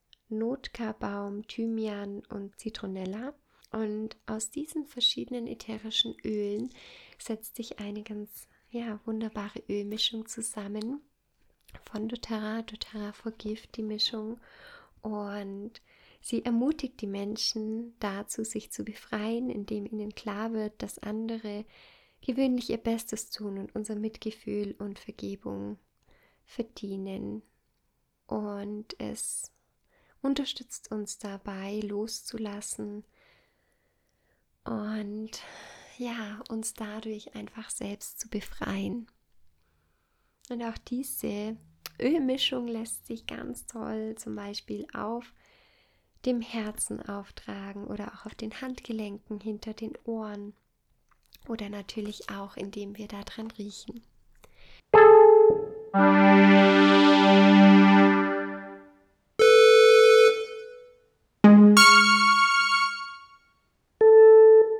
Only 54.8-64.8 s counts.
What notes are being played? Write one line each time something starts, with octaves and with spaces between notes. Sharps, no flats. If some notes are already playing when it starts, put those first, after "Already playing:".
G#4 A4
G3 D4
A4 B4
G#3
C#6 F6 C#7
A4